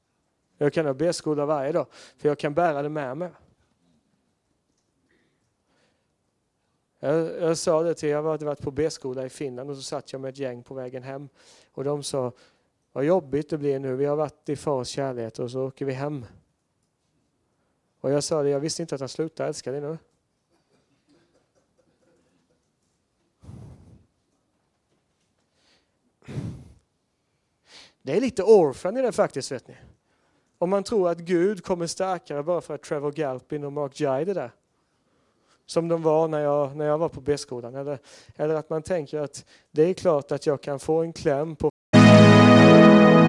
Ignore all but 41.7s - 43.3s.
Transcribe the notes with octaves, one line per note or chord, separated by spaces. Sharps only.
A2 E3 G#3 B3 D#5
A2 E3 G#3 B3 D#5